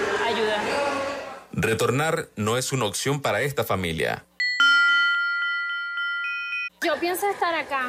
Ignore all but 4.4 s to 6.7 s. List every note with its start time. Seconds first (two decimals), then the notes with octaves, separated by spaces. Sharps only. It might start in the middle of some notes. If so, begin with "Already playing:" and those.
Already playing: B6
4.60 F6
4.88 F6
5.15 F6
5.42 F6
5.69 F6
5.97 F6
6.24 D#7
6.52 D#7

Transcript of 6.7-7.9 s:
Yo pienso estar acá.